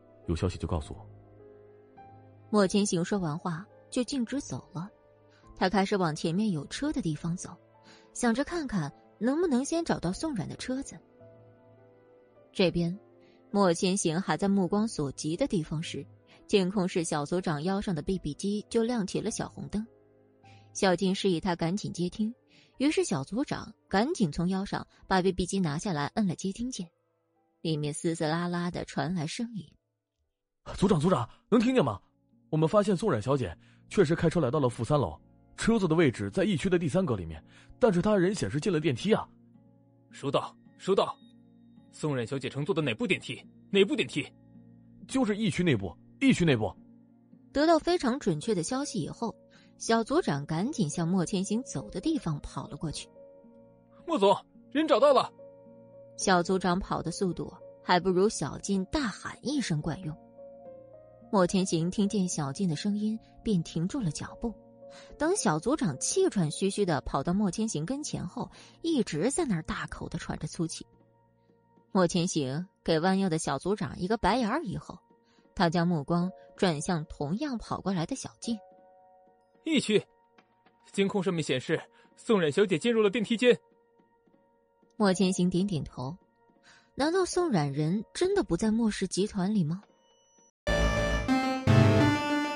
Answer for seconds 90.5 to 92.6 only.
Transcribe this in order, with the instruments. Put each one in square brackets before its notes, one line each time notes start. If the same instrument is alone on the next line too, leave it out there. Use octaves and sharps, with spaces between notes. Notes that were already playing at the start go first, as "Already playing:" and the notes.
[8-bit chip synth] A1 D5
C4
G#2 C3 A3
D4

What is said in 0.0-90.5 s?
有消息就告诉我。莫千行说完话就径直走了，他开始往前面有车的地方走，想着看看能不能先找到宋冉的车子。这边，莫千行还在目光所及的地方时，监控室小组长腰上的 BB 机就亮起了小红灯。小静示意他赶紧接听。于是，小组长赶紧从腰上把 BB 机拿下来，摁了接听键，里面嘶嘶啦啦的传来声音：“组长，组长，能听见吗？我们发现宋冉小姐确实开车来到了负三楼，车子的位置在 E 区的第三格里面，但是她人显示进了电梯啊。”收到，收到。宋冉小姐乘坐的哪部电梯？哪部电梯？就是 E 区内部，E 区内部。得到非常准确的消息以后。小组长赶紧向莫千行走的地方跑了过去。莫总，人找到了。小组长跑的速度还不如小静大喊一声管用。莫千行听见小静的声音，便停住了脚步。等小组长气喘吁吁的跑到莫千行跟前后，一直在那儿大口的喘着粗气。莫千行给弯腰的小组长一个白眼儿以后，他将目光转向同样跑过来的小静。一区，监控上面显示宋冉小姐进入了电梯间。莫千行点点头，难道宋冉人真的不在莫氏集团里吗？